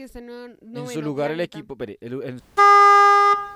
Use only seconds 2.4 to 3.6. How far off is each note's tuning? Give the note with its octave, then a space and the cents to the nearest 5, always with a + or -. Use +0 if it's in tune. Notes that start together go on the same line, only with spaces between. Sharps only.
G#4 -40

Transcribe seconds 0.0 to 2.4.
este no, en su lugar el equipo, el- en